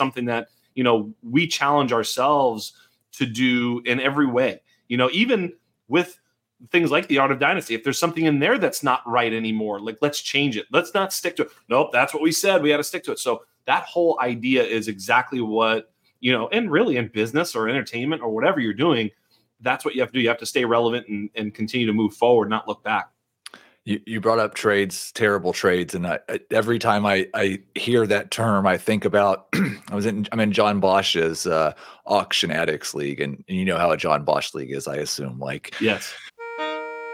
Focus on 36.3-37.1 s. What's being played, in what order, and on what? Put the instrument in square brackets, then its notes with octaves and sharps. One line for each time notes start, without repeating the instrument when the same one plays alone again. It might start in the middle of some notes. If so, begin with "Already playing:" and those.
[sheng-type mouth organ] A#4
[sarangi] D#4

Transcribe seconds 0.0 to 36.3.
something that you know we challenge ourselves to do in every way. You know, even with things like the art of dynasty, if there's something in there that's not right anymore, like let's change it. Let's not stick to it. Nope, that's what we said. We had to stick to it. So that whole idea is exactly what you know, and really in business or entertainment or whatever you're doing, that's what you have to do. You have to stay relevant and, and continue to move forward, not look back. You, you brought up trades, terrible trades, and I, I, every time I, I hear that term, I think about I was in I'm in John Bosch's uh, auction addicts league, and, and you know how a John Bosch league is, I assume. Like, Yes.